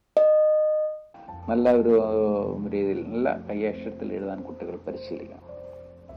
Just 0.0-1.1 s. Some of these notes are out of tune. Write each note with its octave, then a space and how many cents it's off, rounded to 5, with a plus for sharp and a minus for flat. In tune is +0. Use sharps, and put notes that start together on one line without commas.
D#5 -20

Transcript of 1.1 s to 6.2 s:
നല്ല ഒരു രീതിയിൽ നല്ല കയ്യക്ഷരത്തിൽ എഴുതാൻ കുട്ടികൾ പരിശീലിക്കണം.